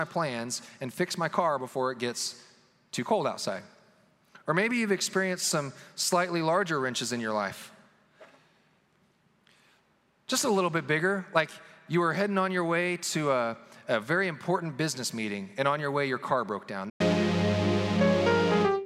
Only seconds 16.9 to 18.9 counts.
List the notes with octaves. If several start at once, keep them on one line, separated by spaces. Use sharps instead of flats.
G2 F3 G#3 D#5
C#5
A#4
G#4
G4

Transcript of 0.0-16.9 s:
plans and fix my car before it gets too cold outside. Or maybe you've experienced some slightly larger wrenches in your life just a little bit bigger. Like you were heading on your way to a, a very important business meeting, and on your way, your car broke down.